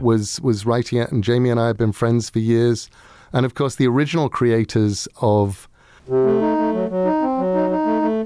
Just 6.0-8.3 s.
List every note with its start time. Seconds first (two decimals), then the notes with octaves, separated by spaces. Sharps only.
6.09 C3
6.25 A3
6.41 D#4
6.58 A3
6.74 F#3
6.89 F#3
7.05 D#4
7.22 C4
7.38 F#3
7.54 D#4
7.70 D#4
7.86 A3
8.02 A3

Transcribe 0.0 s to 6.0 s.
Was was writing it, and Jamie and I have been friends for years. And of course, the original creators of